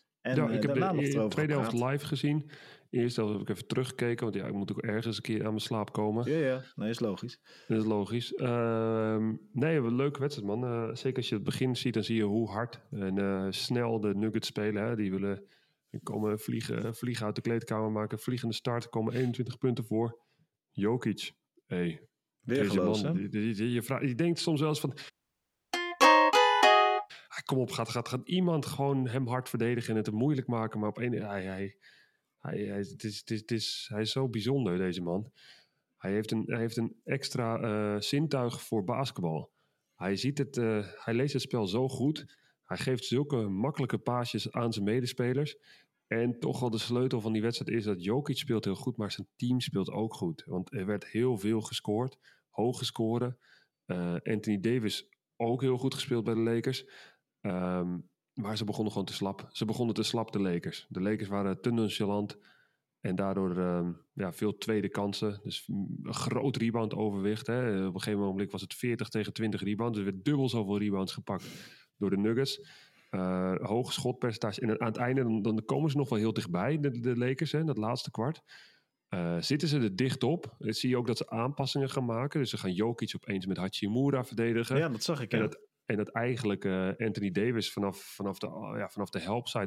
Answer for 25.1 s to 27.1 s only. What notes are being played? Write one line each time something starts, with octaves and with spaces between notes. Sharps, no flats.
F4
D#4 G4 C5 C#5
G#4 B4 A5
F#4 G#4 D#5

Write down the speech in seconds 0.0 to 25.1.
En ja, uh, ik heb de, erover tweede helft live gezien. Helft heb ik even teruggekeken, want ja, ik moet ook ergens een keer aan mijn slaap komen. Ja, ja, nee, is logisch. Dat is logisch. Uh, nee, een leuke wedstrijd, man. Uh, zeker als je het begin ziet, dan zie je hoe hard en uh, snel de Nuggets spelen. Hè. Die willen komen vliegen, vliegen uit de kleedkamer, maken vliegende start, komen 21 punten voor. Jokic, hey, Weergeloos, man, die, je, vraagt, je denkt soms wel eens van,